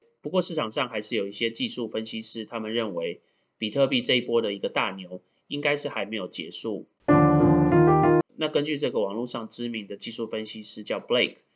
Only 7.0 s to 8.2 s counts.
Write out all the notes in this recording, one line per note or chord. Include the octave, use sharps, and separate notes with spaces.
D#2 D3 F3 D4
D#2 D3 F3
D#2 D#3 F4
G4
D#3 F4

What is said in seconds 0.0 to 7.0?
不过市场上还是有一些技术分析师，他们认为。比特币这一波的一个大牛应该是还没有结束。